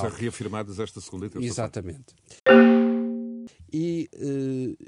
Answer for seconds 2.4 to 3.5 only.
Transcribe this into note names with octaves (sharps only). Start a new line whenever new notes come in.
A#3 G4 C5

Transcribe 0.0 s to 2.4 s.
Medidas vão ser reafirmadas esta segunda e terça Exatamente.